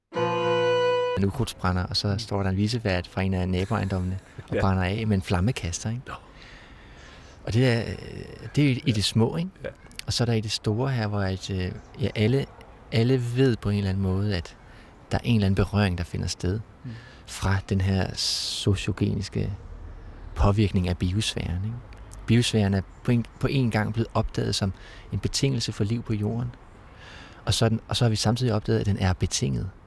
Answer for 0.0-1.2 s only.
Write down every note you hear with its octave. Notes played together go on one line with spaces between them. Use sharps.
A#2 F3 B4